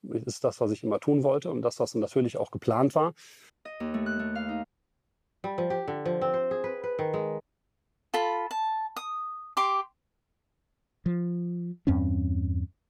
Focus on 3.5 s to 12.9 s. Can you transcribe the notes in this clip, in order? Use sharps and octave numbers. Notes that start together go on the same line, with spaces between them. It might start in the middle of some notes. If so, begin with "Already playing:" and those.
D#5
D#2
A3
F#6
A3
F5
D#4
G3
F3
G4
D3
F3
C4
C5
G#4
B4
B4
D#3
G#3
F4 A4 B5
A5
D#6
G4 C6 D6
F3
E2 G2 C4 C#4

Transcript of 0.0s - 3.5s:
Das ist das, was ich immer tun wollte und das, was natürlich auch geplant war